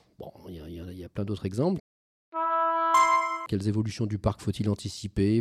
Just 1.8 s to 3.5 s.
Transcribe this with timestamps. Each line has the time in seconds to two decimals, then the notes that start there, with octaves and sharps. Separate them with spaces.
2.35 E4
2.94 C6